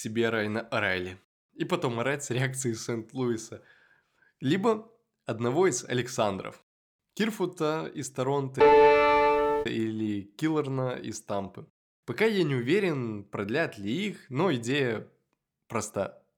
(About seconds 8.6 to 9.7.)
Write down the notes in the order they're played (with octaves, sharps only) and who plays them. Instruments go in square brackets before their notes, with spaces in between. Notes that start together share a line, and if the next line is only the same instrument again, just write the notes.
[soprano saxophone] D4 [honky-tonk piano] A4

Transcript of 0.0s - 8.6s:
себе Райна Райли. И потом орать с реакцией Сент-Луиса. Либо одного из Александров. Кирфута из Торонто